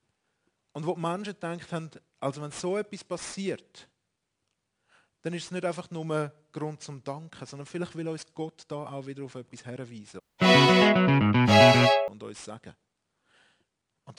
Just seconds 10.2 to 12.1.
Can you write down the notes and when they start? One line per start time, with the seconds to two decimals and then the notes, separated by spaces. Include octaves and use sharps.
10.42 F#3 B3 F#4 B4 E5
10.55 C#3
10.69 F#3
10.81 G#3
10.95 F#3
11.08 C#3
11.21 G#2
11.34 B2
11.48 G#2 G#4 C#5 E5 G#5
11.60 B2
11.74 B2